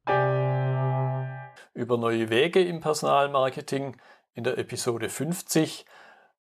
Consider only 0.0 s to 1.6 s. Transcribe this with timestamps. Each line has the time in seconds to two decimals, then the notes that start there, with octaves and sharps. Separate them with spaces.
0.07 C3 G4 D5 G#5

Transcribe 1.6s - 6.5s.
über neue Wege im Personalmarketing in der Episode 50